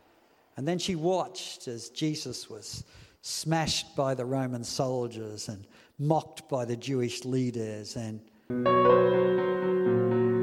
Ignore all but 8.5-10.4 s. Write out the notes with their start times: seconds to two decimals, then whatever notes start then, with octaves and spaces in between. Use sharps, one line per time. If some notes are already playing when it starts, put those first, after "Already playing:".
Already playing: B2
8.66 F#3 C#5
8.85 B4
8.89 F#3 C5
9.14 F#3
9.38 F#3
9.62 F#3
9.86 A#2
10.11 F#3